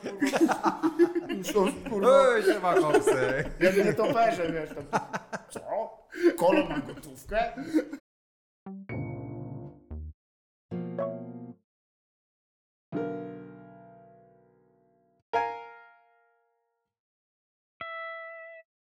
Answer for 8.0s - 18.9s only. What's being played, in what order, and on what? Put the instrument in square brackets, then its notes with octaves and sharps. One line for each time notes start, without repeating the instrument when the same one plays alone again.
[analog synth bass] G3
[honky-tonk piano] G1 C#2 C#7 [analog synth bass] A#2
[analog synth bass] D#2
[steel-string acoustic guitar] B2 F3 A#3
[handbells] C#5 E5 C#6
[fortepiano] B1 D3 A#4
A#4 F5 G#5
[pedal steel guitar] E5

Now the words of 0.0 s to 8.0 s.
kurwa. To, kurwa, nie ma komsy. jak nie toperze, wiesz, to, co? Kolo ma gotówkę